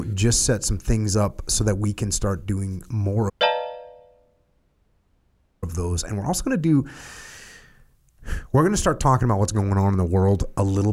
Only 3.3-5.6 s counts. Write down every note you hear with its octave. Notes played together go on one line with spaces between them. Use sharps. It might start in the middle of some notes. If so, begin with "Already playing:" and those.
B4 D5 D#5 F5 A5 A#5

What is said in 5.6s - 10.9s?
of those. And we're also going to do, we're going to start talking about what's going on in the world a little